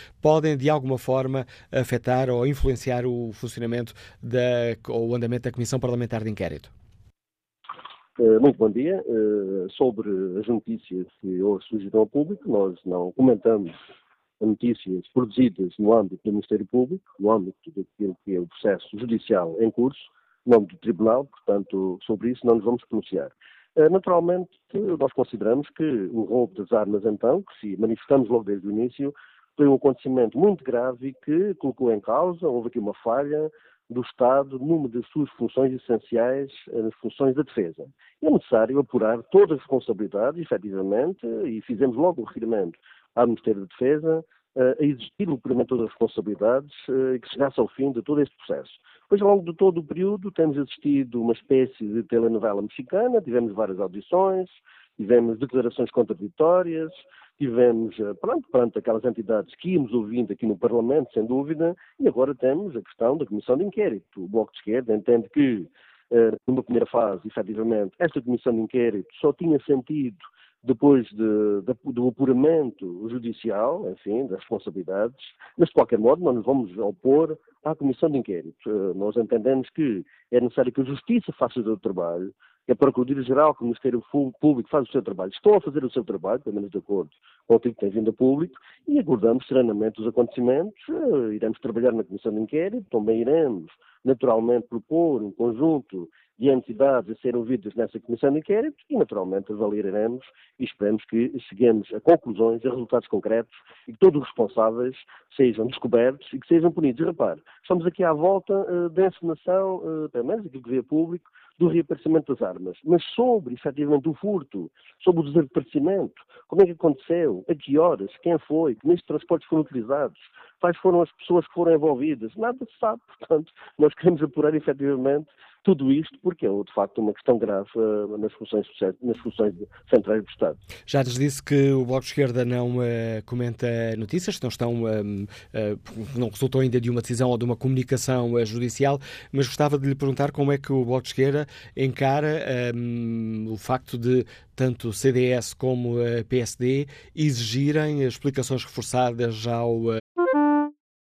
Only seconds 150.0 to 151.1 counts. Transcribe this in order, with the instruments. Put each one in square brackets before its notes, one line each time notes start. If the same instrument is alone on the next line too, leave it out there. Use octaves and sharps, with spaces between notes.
[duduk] F4
C5
D4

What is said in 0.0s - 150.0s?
podem, de alguma forma, afetar ou influenciar o funcionamento da, ou o andamento da Comissão Parlamentar de Inquérito. Eh, muito bom dia. Eh, sobre as notícias que hoje surgiram ao público, nós não comentamos notícias produzidas no âmbito do Ministério Público, no âmbito daquilo que é o processo judicial em curso, no âmbito do Tribunal, portanto, sobre isso não nos vamos pronunciar. Eh, naturalmente, nós consideramos que o roubo das armas, então, que se manifestamos logo desde o início, foi um acontecimento muito grave que colocou em causa, houve aqui uma falha, do Estado numa das suas funções essenciais, eh, as funções da defesa. É necessário apurar todas as responsabilidades, efetivamente, e fizemos logo o requerimento ao Ministério da Defesa eh, a existir o cumprimento de todas as responsabilidades eh, e que chegasse ao fim de todo este processo. Pois, ao longo de todo o período, temos assistido uma espécie de telenovela mexicana, tivemos várias audições, tivemos declarações contraditórias, tivemos, eh, pronto, perante aquelas entidades que íamos ouvindo aqui no Parlamento, sem dúvida, e agora temos a questão da Comissão de Inquérito. O Bloco de Esquerda entende que, eh, numa primeira fase, efetivamente, esta Comissão de Inquérito só tinha sentido depois de, de, do apuramento judicial, enfim, das responsabilidades, mas de qualquer modo não nos vamos opor à Comissão de Inquérito. Eh, nós entendemos que é necessário que a Justiça faça o seu trabalho, que a Procuradoria-Geral, que o Ministério Público faz o seu trabalho, estão a fazer o seu trabalho, pelo menos de acordo com o que tem vindo a público, e aguardamos serenamente os acontecimentos, eh, iremos trabalhar na Comissão de Inquérito, também iremos, naturalmente, propor um conjunto de entidades a serem ouvidas nessa Comissão de Inquérito e, naturalmente, avaliaremos e esperemos que cheguemos a conclusões, a resultados concretos e que todos os responsáveis sejam descobertos e que sejam punidos. E, repare, estamos aqui à volta uh, da encenação, uh, pelo menos aquilo que vê público, do reaparecimento das armas, mas sobre, efetivamente, o furto, sobre o desaparecimento, como é que aconteceu, a que horas, quem foi, que meios de transportes foram utilizados, quais foram as pessoas que foram envolvidas, nada se sabe, portanto, nós queremos apurar, efetivamente, tudo isto porque é, de facto, uma questão grave uh, nas, funções, nas funções centrais do Estado. Já nos disse que o Bloco de Esquerda não uh, comenta notícias, não estão, uh, não resultou ainda de uma decisão ou de uma comunicação judicial, mas gostava de lhe perguntar como é que o Bloco de Esquerda encara um, o facto de tanto CDS como a PSD exigirem explicações reforçadas ao